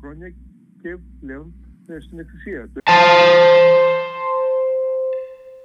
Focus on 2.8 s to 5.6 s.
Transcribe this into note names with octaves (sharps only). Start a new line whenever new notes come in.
C5 A5